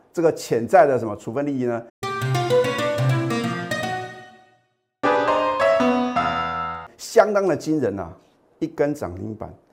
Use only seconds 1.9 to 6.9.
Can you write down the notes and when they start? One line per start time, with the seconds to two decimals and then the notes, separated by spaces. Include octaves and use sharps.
2.03 G4
2.21 C3
2.35 F4
2.50 B4
2.64 C#4
2.78 D4
2.98 C3
3.09 E4
3.30 A#3
3.44 F3
3.71 D#5
3.83 F#4
5.03 D4 G4 G#4 B4 A5
5.28 C5 D#5 A#5
5.60 C#5 E5
5.80 B3
6.16 E2 F5 E6